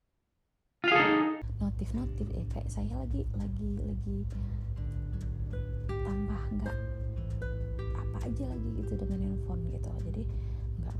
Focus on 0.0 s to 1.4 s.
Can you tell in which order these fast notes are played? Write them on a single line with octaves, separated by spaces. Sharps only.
F4 F5 G#4 A4 D#4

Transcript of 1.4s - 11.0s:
notif-notif ya kayak saya lagi lagi lagi tambah nggak apa aja lagi gitu dengan handphone gitu jadi nggak